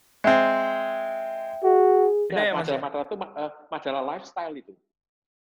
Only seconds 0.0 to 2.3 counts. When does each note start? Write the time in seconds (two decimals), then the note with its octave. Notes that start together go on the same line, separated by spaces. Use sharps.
0.24 G#3 C4 E5 G5
1.64 F#4 G#4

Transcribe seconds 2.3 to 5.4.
beda ya, majalah ya? Matra itu uh, majalah lifestyle itu.